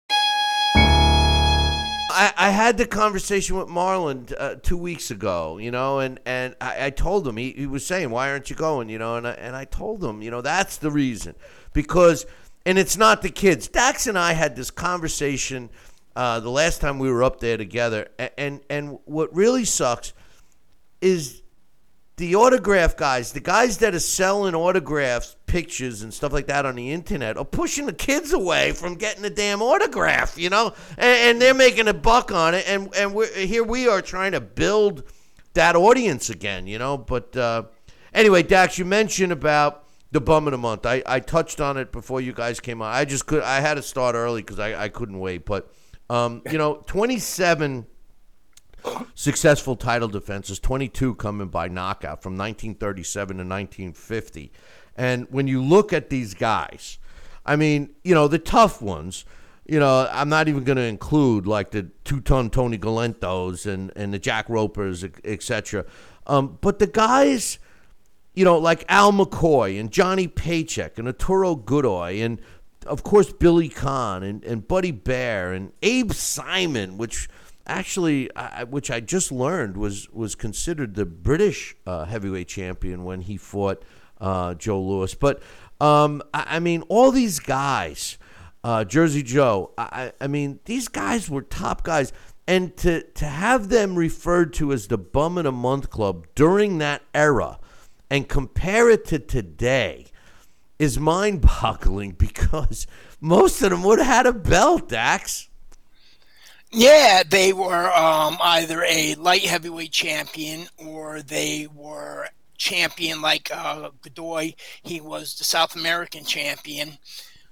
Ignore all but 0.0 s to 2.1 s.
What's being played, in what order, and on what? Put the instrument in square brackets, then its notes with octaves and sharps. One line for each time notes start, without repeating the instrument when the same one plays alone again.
[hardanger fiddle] G#5
[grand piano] D1 C#7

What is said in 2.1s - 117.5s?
I, I had the conversation with Marlon uh, two weeks ago, you know, and, and I, I told him he, he was saying, "Why aren't you going?" You know, and I, and I told him, you know, that's the reason because, and it's not the kids. Dax and I had this conversation uh, the last time we were up there together, and, and and what really sucks is the autograph guys, the guys that are selling autographs, pictures, and stuff like that on the internet, are pushing the kids away from getting a damn autograph. You know, and, and they're making a buck on it, and and we're here we are trying to build that audience again. You know, but uh, anyway, Dax, you mentioned about. The bum of the month. I, I touched on it before you guys came on. I just could. I had to start early because I, I couldn't wait. But um, you know, twenty seven successful title defenses, 22 coming by knockout from 1937 to 1950. And when you look at these guys, I mean, you know, the tough ones, you know, I'm not even going to include like the two ton Tony Galentos and, and the Jack Ropers, etc. Um, but the guys, you know, like Al McCoy and Johnny Paychek and Arturo Godoy and of course Billy Conn and, and Buddy Baer and Abe Simon, which actually, I, which I just learned was was considered the British uh, heavyweight champion when he fought uh, Joe Louis. But um, I, I mean, all these guys. uh, Jersey Joe. I, I mean, these guys were top guys, and to to have them referred to as the bum in a month club during that era, and compare it to today, is mind boggling because most of them would have had a belt, Dax. Yeah, they were um, either a light heavyweight champion or they were champion like uh, Godoy. He was the South American champion.